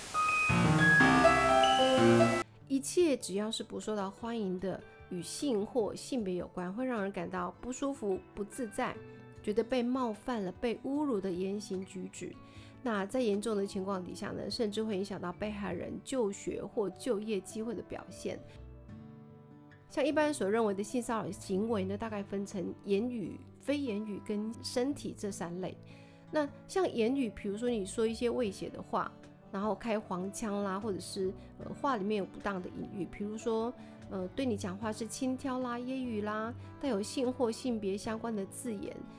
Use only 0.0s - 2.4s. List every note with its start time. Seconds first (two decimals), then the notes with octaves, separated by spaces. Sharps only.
0.14 D#6
0.28 D#7
0.49 A#1
0.64 D#3
0.79 G#6
1.00 C2
1.24 E5
1.48 G5
1.63 F#7
1.79 C4
1.97 A#2
2.20 E5